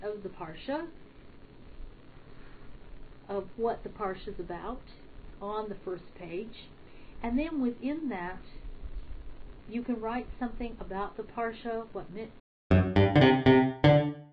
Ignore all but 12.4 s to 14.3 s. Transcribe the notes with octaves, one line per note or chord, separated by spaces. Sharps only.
F#2
G2
D3
C3
C3
D3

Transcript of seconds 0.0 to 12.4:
of the parsha of what the parsha is about on the first page. And then within that you can write something about the parsha what meant,